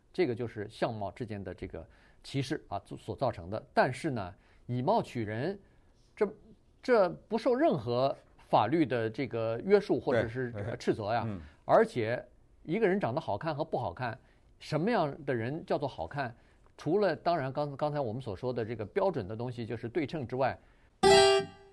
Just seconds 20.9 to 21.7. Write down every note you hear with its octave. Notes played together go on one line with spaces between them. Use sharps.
G4 E5 G5 G#5 A#5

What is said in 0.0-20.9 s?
这个就是相貌之间的这个歧视啊所造成的。但是呢，以貌取人，这这不受任何法律的这个约束或者是斥责呀。而且一个人长得好看和不好看，什么样的人叫做好看？除了当然刚刚才我们所说的这个标准的东西就是对称之外。